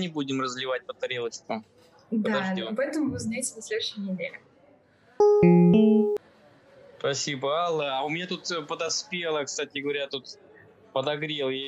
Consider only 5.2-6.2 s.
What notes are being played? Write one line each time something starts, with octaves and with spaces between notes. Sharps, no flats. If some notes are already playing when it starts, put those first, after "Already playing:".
Already playing: G#4
F3
A3